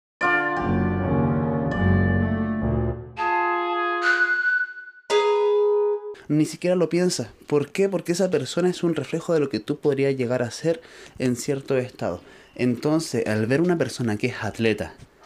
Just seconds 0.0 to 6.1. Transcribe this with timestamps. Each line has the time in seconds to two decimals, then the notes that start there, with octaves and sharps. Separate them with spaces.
0.21 D3 F4 D5
0.56 F#1 G4
1.00 D#2 C#3 C#4
1.71 F#1 F#2 G#3 D5
2.18 A3
2.59 D2 A#2
3.18 F4 G#4 A5
4.03 F#6
5.10 G#4 B4 A#5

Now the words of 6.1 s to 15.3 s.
Ni siquiera lo piensas. ¿Por qué? Porque esa persona es un reflejo de lo que tú podrías llegar a ser en cierto estado. Entonces, al ver una persona que es atleta,